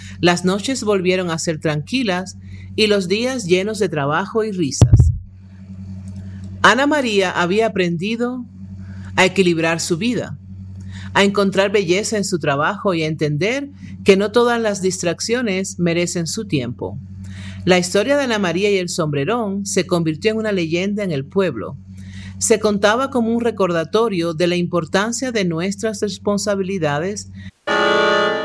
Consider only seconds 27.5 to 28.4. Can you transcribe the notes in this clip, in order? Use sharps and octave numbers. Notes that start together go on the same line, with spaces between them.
F2 A2 G#3 D5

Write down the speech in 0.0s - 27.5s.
Las noches volvieron a ser tranquilas y los días llenos de trabajo y risas. Ana María había aprendido a equilibrar su vida, a encontrar belleza en su trabajo y a entender que no todas las distracciones merecen su tiempo. La historia de Ana María y el sombrerón se convirtió en una leyenda en el pueblo se contaba como un recordatorio de la importancia de nuestras responsabilidades,